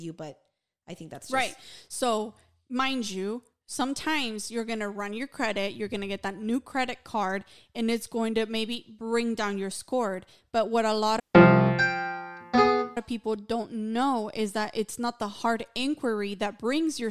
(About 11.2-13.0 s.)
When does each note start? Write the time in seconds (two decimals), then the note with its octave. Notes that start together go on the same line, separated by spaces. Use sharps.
11.35 C2 F3
11.79 G5
12.54 B3 G#4